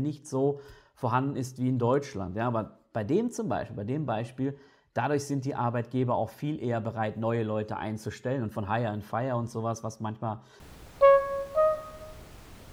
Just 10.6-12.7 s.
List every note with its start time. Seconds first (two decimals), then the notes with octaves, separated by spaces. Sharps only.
11.02 C#5
11.57 D#5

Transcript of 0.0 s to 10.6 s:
nicht so vorhanden ist wie in Deutschland. Ja, aber bei dem zum Beispiel, bei dem Beispiel, dadurch sind die Arbeitgeber auch viel eher bereit, neue Leute einzustellen und von Hire and Fire und sowas, was manchmal